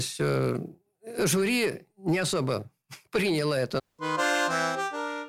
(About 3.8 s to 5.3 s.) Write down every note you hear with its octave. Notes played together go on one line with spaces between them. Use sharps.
D#3 B4 C6
D4 F4 C5
E3 C4
G4
D4 A#4